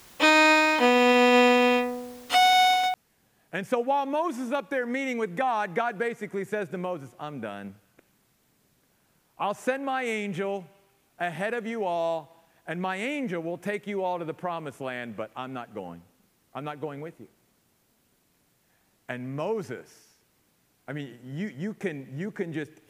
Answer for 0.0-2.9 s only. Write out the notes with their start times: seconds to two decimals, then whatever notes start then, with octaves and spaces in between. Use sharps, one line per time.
0.20 D#4
0.80 B3
2.30 F#5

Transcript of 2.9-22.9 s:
And so while Moses is up there meeting with God, God basically says to Moses, I'm done. I'll send my angel ahead of you all and my angel will take you all to the promised land, but I'm not going. I'm not going with you. And Moses, I mean, you, you, can, you can just